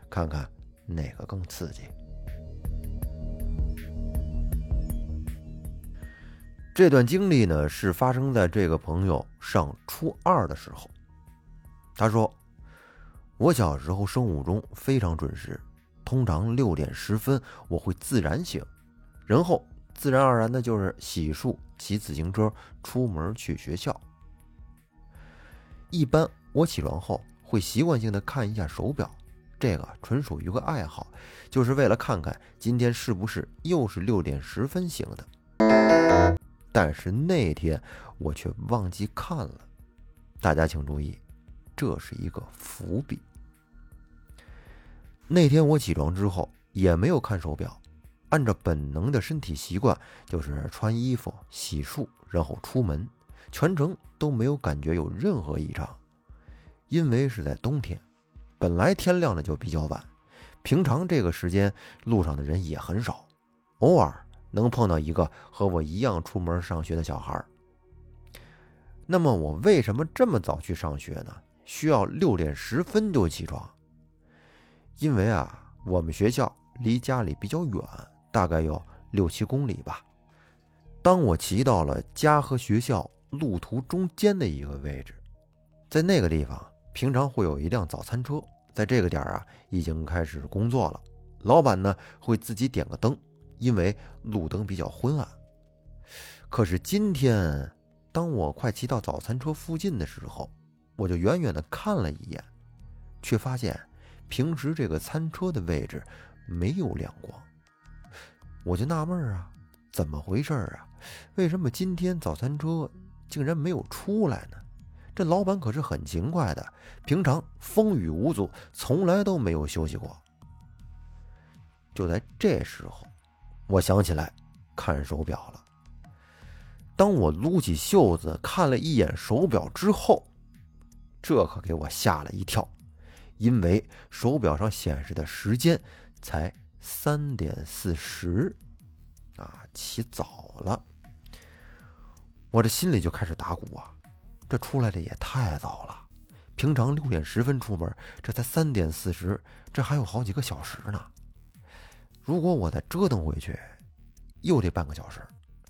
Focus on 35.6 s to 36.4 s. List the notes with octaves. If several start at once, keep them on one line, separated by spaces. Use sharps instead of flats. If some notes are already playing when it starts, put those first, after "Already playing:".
Already playing: A2
C3
E3
F2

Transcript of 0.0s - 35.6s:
看看哪个更刺激。这段经历呢，是发生在这个朋友上初二的时候。他说：“我小时候生物钟非常准时，通常六点十分我会自然醒，然后自然而然的就是洗漱、骑自行车出门去学校。一般我起床后会习惯性的看一下手表。”这个纯属于个爱好，就是为了看看今天是不是又是六点十分醒的。